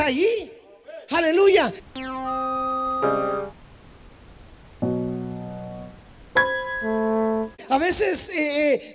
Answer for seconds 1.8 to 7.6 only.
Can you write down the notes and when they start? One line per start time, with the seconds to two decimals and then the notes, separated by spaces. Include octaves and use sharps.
1.95 C4
2.26 D#6
3.02 C#3 G3 G#3
4.82 B2 F#3
6.35 C5 B5 G#6
6.83 A3